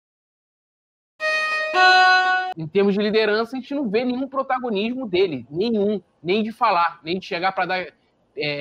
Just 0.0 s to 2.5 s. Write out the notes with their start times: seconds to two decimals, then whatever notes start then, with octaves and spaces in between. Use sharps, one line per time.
1.21 D#5
1.74 F#4